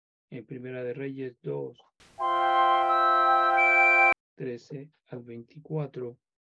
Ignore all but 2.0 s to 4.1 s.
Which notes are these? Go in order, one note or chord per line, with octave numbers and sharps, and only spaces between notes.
F4 C5 E5 G5 C6
E6
D7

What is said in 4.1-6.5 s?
13 al 24.